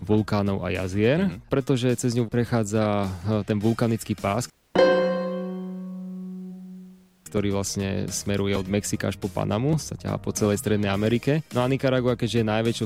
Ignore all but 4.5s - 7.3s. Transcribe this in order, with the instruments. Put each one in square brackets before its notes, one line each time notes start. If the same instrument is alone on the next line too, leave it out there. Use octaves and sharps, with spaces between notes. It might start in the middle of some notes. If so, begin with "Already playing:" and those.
[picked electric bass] F#3 [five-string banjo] F#4 C5